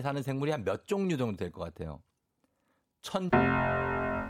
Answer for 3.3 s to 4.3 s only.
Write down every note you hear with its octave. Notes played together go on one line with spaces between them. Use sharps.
F1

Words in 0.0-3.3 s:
사는 생물이 한몇 종류 정도 될것 같아요. 천